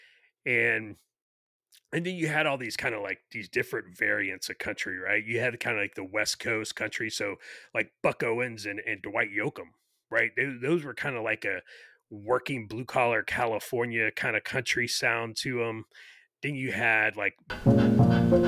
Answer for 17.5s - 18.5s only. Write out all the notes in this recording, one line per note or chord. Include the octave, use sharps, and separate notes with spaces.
A#2 G#3 C#4
A#2 F3 A#3
F4 C5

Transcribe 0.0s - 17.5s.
And and then you had all these kind of like these different variants of country, right? You had kind of like the West Coast country, so like Buck Owens and, and Dwight Yoakam, right? They, those were kind of like a working blue collar California kind of country sound to them. Then you had like